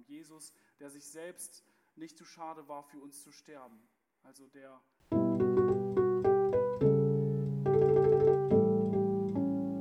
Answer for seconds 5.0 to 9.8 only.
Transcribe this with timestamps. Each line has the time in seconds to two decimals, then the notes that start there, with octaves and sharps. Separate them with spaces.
5.12 B2 G3 E4
5.40 F#4
5.57 F#4
5.68 G4
5.97 F#4
6.24 G4
6.53 B4
6.81 C#3 G3 A4
7.66 G4
7.73 A4
7.81 G4
7.89 A4
7.96 G4
8.04 A4
8.12 G4
8.20 A4
8.27 G4
8.50 A2 E3 G3 A4
8.93 G4
9.35 C#4